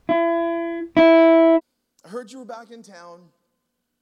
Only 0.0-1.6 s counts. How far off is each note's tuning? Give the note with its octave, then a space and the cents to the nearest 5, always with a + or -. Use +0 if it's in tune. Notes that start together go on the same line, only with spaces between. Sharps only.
E4 +35
E4 -5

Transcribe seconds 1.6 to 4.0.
I heard you were back in town,